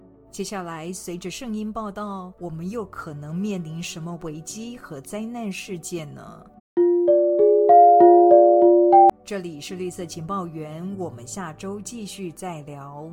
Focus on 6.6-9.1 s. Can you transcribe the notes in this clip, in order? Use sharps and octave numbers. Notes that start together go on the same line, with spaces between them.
F4
D5
G#4
F5
F4
D5
F4
G5